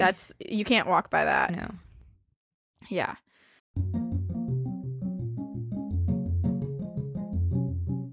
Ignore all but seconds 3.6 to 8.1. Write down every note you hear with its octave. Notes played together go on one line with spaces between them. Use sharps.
F#2
F3 A#3
F#2
F3 A#3
C3
F#3 C4
C3
F#3 C4
A#2
G#3 C#4
A#2
G#3 C#4
F2
C#3 F#3 A#3
F2
C#3 F#3 A#3
C#3
F3 G#3
C#3
F3 G#3
F2
C3 F#3 C#4
F2
C3 F#3 C#4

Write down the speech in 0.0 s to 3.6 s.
that's you can't walk by that no. Yeah.